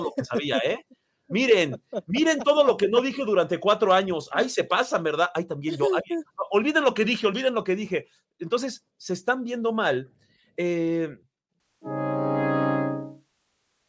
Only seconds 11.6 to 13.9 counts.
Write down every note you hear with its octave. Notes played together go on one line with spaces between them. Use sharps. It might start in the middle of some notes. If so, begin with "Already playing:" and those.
C#3 G3 C4 C#4 D#4 G#4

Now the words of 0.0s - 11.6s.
lo que sabía, ¿eh? Miren, miren todo lo que no dije durante cuatro años. Ay, se pasan, ¿verdad? Ay, también yo. olviden lo que dije, olviden lo que dije. Entonces, se están viendo mal. Eh,